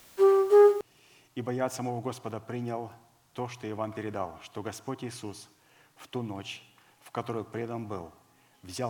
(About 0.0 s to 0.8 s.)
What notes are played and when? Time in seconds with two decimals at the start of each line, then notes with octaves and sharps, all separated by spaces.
0.18 G4
0.51 G#4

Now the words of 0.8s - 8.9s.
«Ибо я от самого Господа принял то, что я вам передал, что Господь Иисус в ту ночь, в которую предан был, взял